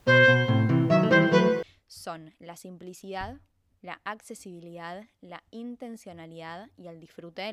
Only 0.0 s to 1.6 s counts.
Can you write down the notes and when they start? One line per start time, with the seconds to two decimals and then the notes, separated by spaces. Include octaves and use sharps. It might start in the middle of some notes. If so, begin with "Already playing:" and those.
0.07 B2 C5
0.28 B2
0.48 A2 C3
0.69 C3 E3
0.90 D#3 F#3 E5
1.03 A3
1.11 E3 G3 C5
1.32 F#3 A3 B4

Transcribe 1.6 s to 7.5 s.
son la simplicidad, la accesibilidad, la intencionalidad y el disfrute.